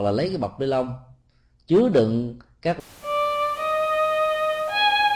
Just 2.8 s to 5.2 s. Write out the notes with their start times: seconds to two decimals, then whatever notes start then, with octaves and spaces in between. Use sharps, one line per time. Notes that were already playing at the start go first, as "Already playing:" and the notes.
3.04 D5
3.59 D#5
4.70 G#5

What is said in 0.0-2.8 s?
là lấy cái bọc ni lông chứa đựng các